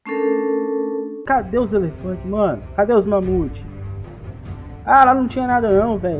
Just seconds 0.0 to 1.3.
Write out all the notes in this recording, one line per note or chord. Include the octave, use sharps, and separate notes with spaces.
A3 C#4 D4 A4 A#4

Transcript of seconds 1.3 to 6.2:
Cadê os elefantes, mano? Cadê os mamutes? Ah, lá não tinha nada não, velho.